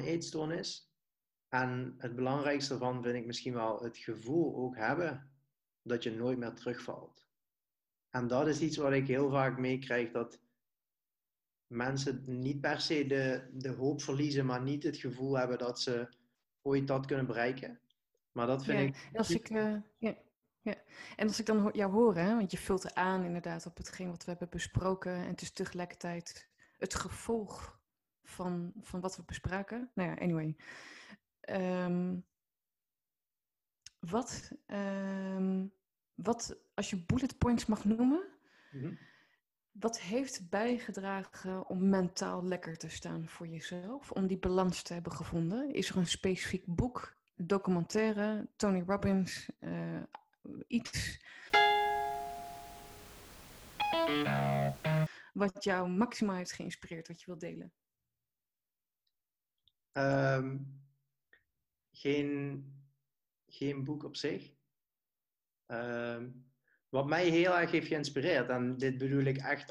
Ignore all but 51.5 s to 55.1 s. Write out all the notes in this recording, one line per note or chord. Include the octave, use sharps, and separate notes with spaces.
G#4 F5 G#5
G#5
E4
D3
C#2
D#3